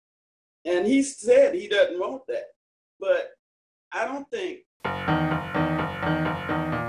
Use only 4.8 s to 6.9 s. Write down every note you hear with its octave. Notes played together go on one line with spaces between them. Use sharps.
F#1
E2 D#3
F#1
E2 D#3
F#1
E2 D#3
F#1
E2 D#3
A#2